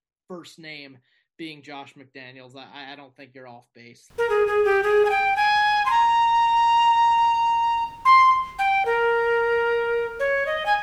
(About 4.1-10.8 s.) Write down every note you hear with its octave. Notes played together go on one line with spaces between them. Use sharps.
A#4
G#4
G#4
G4
G#4
G#5
G5
G#5
C6
A#5
C6
G5
A#4
C#5
D#5
G#5